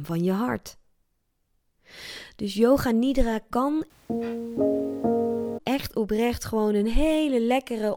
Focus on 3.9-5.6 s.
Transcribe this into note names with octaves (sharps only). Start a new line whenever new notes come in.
A#3
C#4 G#4 D#5
A#3